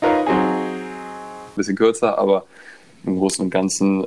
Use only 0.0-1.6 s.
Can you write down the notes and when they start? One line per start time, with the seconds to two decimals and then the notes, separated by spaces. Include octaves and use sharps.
0.02 D#4 F4 A#4 B4 C#5 F5
0.26 F#3 C4 D#4 G#4